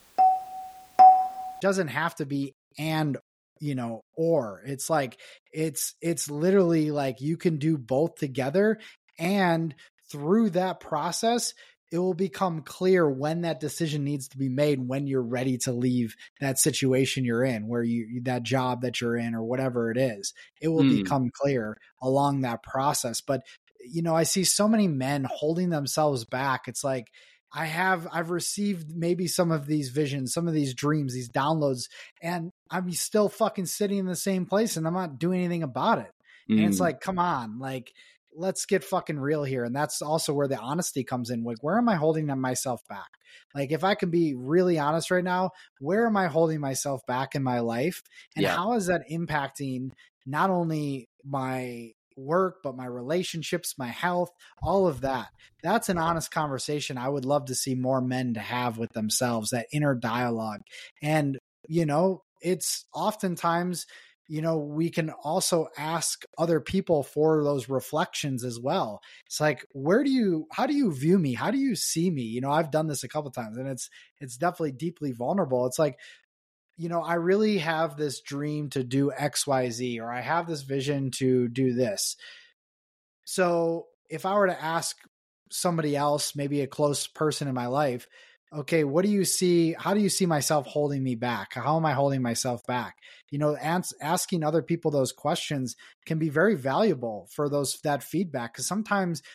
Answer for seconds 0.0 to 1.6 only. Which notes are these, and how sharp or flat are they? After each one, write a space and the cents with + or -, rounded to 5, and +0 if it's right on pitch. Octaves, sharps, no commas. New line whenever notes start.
F#5 +30
F#5 +25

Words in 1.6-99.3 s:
doesn't have to be and you know or it's like it's it's literally like you can do both together and through that process it will become clear when that decision needs to be made when you're ready to leave that situation you're in where you that job that you're in or whatever it is it will mm. become clear along that process but you know i see so many men holding themselves back it's like I have I've received maybe some of these visions, some of these dreams, these downloads, and I'm still fucking sitting in the same place and I'm not doing anything about it. Mm. And it's mm. like, come on, like let's get fucking real here. And that's also where the honesty comes in. Like, where am I holding myself back? Like, if I can be really honest right now, where am I holding myself back in my life? And yeah. how is that impacting not only my work, but my relationships, my health, all of that. That's an honest conversation I would love to see more men to have with themselves, that inner dialogue. And, you know, it's oftentimes, you know, we can also ask other people for those reflections as well. It's like, where do you, how do you view me? How do you see me? You know, I've done this a couple times and it's, it's definitely deeply vulnerable. It's like, you know, I really have this dream to do XYZ, or I have this vision to do this. So if I were to ask somebody else, maybe a close person in my life, okay, what do you see? How do you see myself holding me back? How am I holding myself back? You know, ans- asking other people those questions can be very valuable for those, that feedback. Cause sometimes